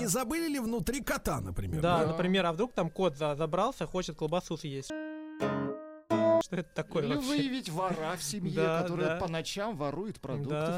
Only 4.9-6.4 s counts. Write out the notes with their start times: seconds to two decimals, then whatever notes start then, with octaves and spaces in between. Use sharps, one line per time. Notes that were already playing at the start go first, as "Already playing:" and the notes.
Already playing: D#4
5.40 F#2 C#3 G#3
6.10 A2 G#3 E4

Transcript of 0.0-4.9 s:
не забыли ли внутри кота, например? Да, например, а вдруг там кот за- забрался, хочет колбасу съесть.